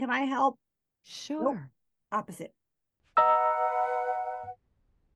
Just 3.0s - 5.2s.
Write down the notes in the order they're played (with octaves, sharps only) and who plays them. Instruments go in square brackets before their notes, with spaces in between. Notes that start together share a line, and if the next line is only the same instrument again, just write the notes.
[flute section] B4 F#5 [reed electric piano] D#5 A#5 E6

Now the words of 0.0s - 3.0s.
Can I help? Sure. Nope. Opposite.